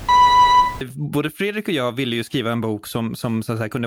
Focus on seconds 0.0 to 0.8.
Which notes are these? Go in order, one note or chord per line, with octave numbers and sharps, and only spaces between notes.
B5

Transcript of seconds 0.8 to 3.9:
Både Fredrik och jag ville ju skriva en bok som, som så att säga, kunde